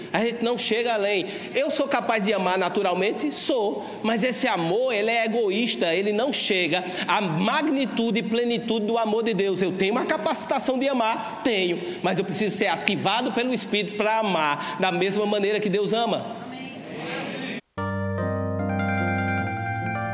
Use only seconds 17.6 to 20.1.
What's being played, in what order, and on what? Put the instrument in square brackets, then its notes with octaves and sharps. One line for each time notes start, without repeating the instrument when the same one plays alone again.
[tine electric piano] G2 A#4 D5
F3 C4 C5 D#5
G2 F5
G5
F5
G5
F3 C4 F5
G5
F5
G5
A2 F5
G5
F5
G5
F5
F3 A3 G5
D5 F5